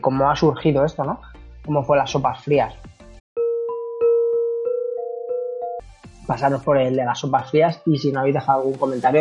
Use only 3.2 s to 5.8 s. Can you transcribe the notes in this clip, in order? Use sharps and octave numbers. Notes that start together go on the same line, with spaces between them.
A#4
B5
A#4
A#4
B4
F5
B4
F5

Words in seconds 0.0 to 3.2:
cómo ha surgido esto, no? ¿Cómo fue las sopas frías?